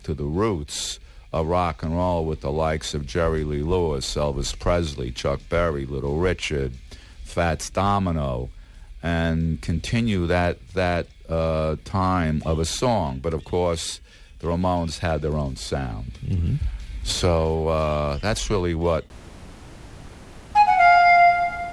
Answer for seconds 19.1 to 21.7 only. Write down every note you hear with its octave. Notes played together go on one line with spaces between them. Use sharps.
G#5
F#5
F5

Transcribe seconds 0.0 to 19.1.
to the roots of rock and roll with the likes of Jerry Lee Lewis, Elvis Presley, Chuck Berry, Little Richard, Fats Domino, and continue that that uh, time of a song. But of course, the Ramones had their own sound. So uh, that's really what